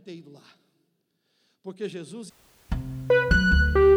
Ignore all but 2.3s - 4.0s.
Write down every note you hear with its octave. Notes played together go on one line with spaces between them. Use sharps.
C3
B4
F#3 G3 F#6
D2
G4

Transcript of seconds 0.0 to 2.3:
ter ido lá, porque Jesus